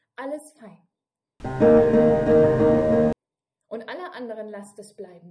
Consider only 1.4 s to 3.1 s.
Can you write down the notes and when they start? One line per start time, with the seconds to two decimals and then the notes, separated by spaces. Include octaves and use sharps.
1.44 C3
1.60 D#3 A#3 D#4
1.77 C3
1.93 D#3 A#3 D#4
2.09 C3
2.26 D#3 A#3 D#4
2.42 C3
2.58 D#3 A#3 D#4
2.74 D#2
2.91 D#3 A#3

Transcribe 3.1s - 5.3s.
Und alle anderen lasst es bleiben.